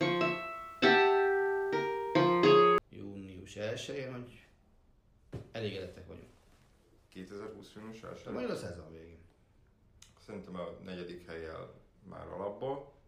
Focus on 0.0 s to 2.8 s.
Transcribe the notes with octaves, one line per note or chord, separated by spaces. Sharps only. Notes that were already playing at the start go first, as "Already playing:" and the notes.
F3 C#6
E5
G4 E5 F#5 A5
A#4
F3
G#4 C#5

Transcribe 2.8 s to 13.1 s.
június 1-én, hogy elégedettek vagyunk. 2020 június De első? majd a szezon végén. Szerintem a negyedik helyjel már alapból.